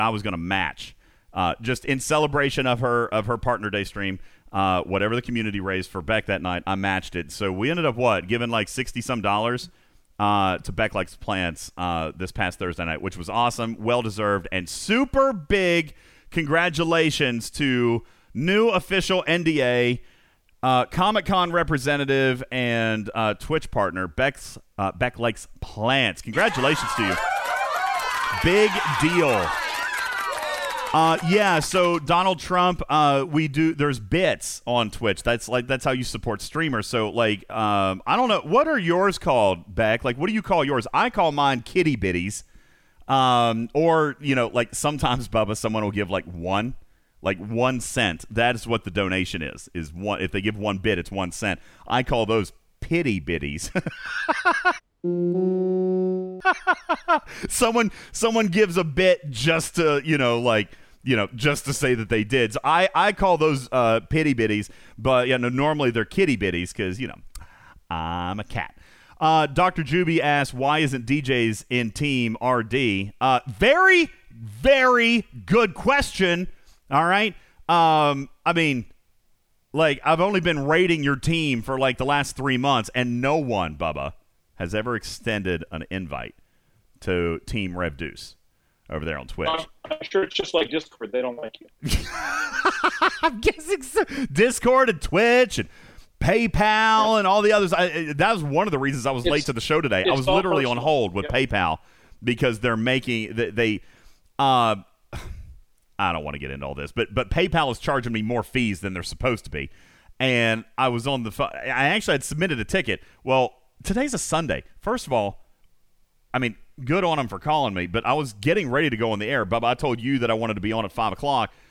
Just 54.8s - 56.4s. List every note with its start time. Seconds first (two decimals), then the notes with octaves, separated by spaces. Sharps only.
55.04 F3
55.34 F#3